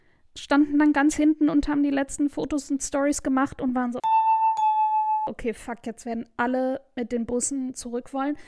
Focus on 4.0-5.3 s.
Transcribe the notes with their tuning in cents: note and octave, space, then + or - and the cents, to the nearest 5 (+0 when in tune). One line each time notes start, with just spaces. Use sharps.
A5 +15
A5 -35